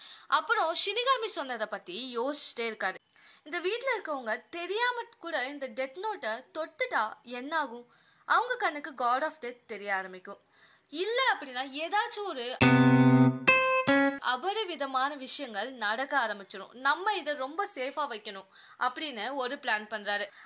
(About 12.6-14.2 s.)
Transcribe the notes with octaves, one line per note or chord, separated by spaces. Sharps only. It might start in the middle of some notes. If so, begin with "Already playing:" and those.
C3 B3
C5
C#4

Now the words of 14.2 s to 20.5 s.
அபரிவிதமான விஷயங்கள் நடக்க ஆரம்பிச்சிடும் நம்ம இதை ரொம்ப சேஃபாக வைக்கணும் அப்படின்னு ஒரு பிளான் பண்ணுறாரு